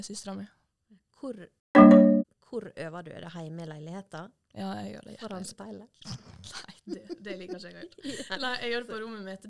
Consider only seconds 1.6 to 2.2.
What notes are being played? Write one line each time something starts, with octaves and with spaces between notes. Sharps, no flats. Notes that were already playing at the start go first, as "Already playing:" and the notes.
G3 A#3 D4 C#5
C#5